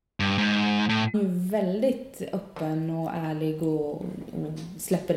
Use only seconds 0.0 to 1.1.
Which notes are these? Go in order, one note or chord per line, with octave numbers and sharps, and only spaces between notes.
G2
G#2
A2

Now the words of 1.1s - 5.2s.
är ju väldigt öppen och ärlig och, och släpper